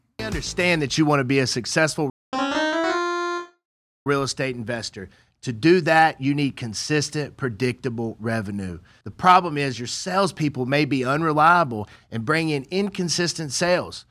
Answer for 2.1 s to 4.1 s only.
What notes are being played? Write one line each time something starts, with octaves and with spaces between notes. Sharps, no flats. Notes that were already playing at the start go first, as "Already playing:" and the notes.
C4
C#4
D4
D#4
E4
F#4
F4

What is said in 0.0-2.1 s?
I understand that you want to be a successful